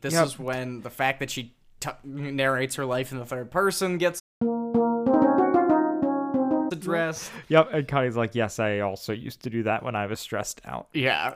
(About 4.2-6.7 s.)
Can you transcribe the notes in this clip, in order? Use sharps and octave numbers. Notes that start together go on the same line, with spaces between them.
A#3
A#3
C4
D#4
C#4
F#4
F4
D#4
C#4
C4
D#4